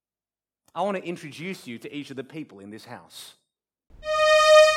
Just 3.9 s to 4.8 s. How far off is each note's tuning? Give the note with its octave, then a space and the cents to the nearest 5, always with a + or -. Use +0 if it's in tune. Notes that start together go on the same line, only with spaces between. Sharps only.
D#5 -15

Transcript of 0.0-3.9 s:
I want to introduce you to each of the people in this house.